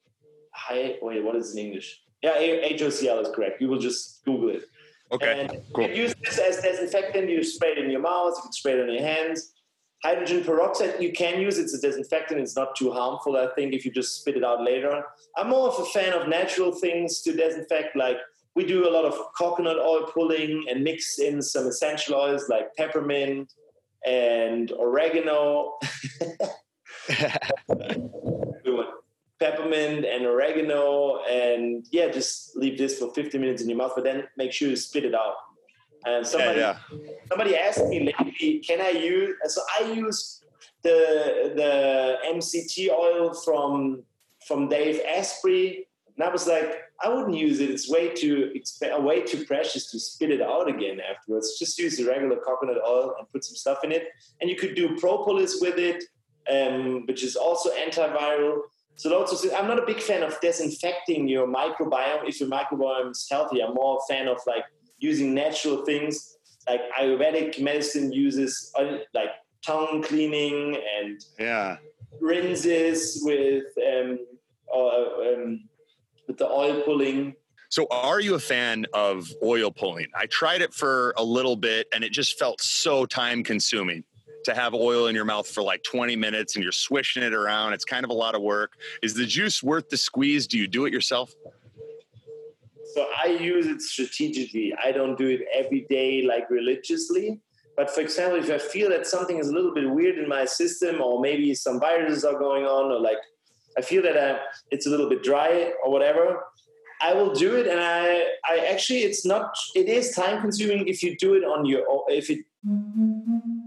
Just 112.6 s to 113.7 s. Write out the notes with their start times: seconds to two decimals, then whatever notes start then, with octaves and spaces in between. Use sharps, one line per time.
112.64 G#3
112.94 A3
113.25 A#3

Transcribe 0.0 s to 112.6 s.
High. Wait, what is it in English? Yeah, HOCl is correct. You will just Google it. Okay, And cool. you use this as a disinfectant. You spray it in your mouth. You can spray it on your hands. Hydrogen peroxide you can use. It's a disinfectant. It's not too harmful. I think if you just spit it out later. On. I'm more of a fan of natural things to disinfect. Like we do a lot of coconut oil pulling and mix in some essential oils like peppermint and oregano. Peppermint and oregano, and yeah, just leave this for 50 minutes in your mouth, but then make sure you spit it out. And somebody, yeah. somebody asked me lately, can I use? So I use the the MCT oil from from Dave Asprey, and I was like, I wouldn't use it. It's way too exp- way too precious to spit it out again afterwards. Just use the regular coconut oil and put some stuff in it, and you could do propolis with it, um, which is also antiviral. So also, I'm not a big fan of disinfecting your microbiome if your microbiome is healthy. I'm more a fan of like using natural things like Ayurvedic medicine uses uh, like tongue cleaning and Yeah. rinses with um, or, um, with the oil pulling. So, are you a fan of oil pulling? I tried it for a little bit and it just felt so time consuming to have oil in your mouth for like 20 minutes and you're swishing it around. It's kind of a lot of work. Is the juice worth the squeeze? Do you do it yourself? So I use it strategically. I don't do it every day like religiously. But for example, if I feel that something is a little bit weird in my system, or maybe some viruses are going on, or like I feel that uh, it's a little bit dry or whatever, I will do it. And I, I actually, it's not. It is time consuming if you do it on your. If it